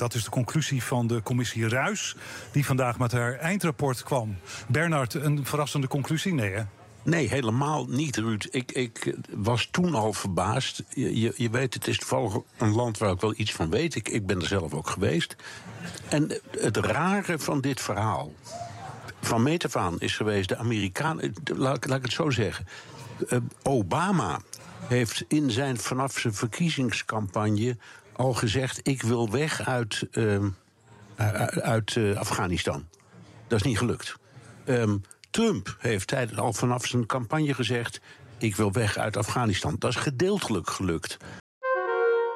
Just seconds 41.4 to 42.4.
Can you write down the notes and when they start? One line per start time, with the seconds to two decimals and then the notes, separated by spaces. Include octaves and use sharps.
41.64 C5
41.75 F#4
41.87 A#4